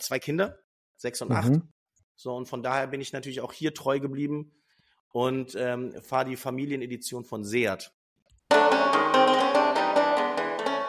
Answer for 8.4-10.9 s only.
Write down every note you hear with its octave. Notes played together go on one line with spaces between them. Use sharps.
F#3 A3 D4
C3 C#4
D#3 G#3
D#3 C4
C4
G#3
B3 C#4
C3 D4
E3 G3 D#4
E3 D4
G#3 B3
E3
A3
C#4